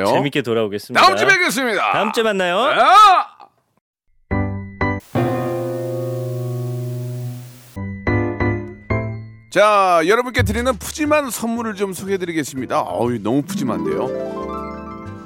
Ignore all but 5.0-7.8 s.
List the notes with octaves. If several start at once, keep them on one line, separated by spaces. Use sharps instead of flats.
B2 C4 F4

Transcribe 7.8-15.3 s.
자, 여러분께 드리는 푸짐한 선물을 좀 소개해드리겠습니다. 어우, 너무 푸짐한데요.